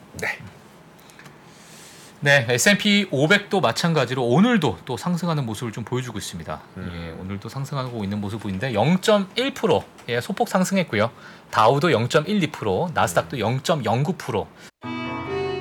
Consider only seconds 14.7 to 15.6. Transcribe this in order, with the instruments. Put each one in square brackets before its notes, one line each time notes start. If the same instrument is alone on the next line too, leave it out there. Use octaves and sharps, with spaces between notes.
[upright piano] B2 [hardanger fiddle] E4
[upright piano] F#1
[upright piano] G3 [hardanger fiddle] F#4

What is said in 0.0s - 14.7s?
네. 네, S&P 500도 마찬가지로 오늘도 또 상승하는 모습을 좀 보여주고 있습니다. 음. 예, 오늘도 상승하고 있는 모습 보이는데 0.1% 예, 소폭 상승했고요. 다우도 0.12%, 나스닥도 0.09%.